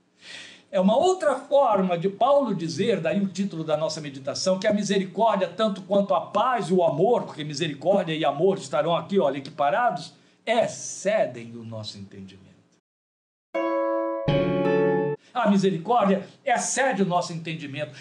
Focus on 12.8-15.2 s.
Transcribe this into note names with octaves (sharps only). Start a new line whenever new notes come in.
E4 C#5
D3 F3 F#3 C#4
A4